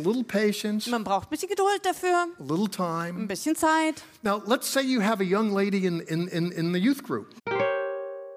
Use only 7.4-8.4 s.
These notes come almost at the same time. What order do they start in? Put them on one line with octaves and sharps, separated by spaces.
A#4 G4 C5 C#5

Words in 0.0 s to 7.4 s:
little patience, Man braucht ein bisschen Geduld dafür, a little ein time. bisschen Zeit. Now, let's say you have a young lady in, in, in, in the youth group.